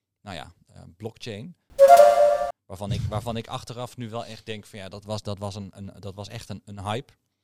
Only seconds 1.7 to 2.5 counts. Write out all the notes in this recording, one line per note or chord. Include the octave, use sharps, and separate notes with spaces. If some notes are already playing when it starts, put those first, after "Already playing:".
C#5
F5
D5